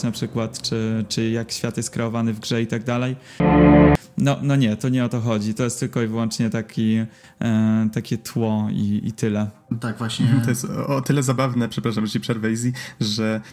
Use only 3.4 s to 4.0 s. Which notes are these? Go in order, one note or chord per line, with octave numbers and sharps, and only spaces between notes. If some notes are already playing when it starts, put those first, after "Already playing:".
Already playing: D2 D3 F3